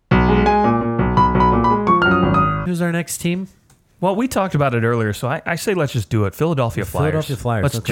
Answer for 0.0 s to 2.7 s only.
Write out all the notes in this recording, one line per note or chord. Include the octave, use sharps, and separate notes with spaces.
B1
G#3
G#3 G#5
A#2
A#2
B1
B1 B5
B1
B5
A#2
B5
G#3
F3 C#6
F#2 F6
D#6
G#1
D#6